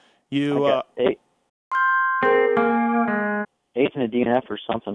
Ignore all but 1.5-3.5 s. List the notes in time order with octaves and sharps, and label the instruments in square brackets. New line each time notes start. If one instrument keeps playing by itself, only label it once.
[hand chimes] C6 F6 G6
[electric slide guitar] C4 [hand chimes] G#4 A#4
[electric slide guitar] A#3 [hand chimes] G#5
[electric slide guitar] G#3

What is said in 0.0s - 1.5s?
You uh, eight,